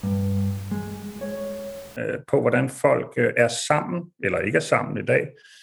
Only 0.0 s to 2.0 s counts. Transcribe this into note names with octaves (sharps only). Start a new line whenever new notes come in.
G2
G#3
C#5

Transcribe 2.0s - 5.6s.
øh, på hvordan folk øh, er sammen, eller ikke er sammen i dag,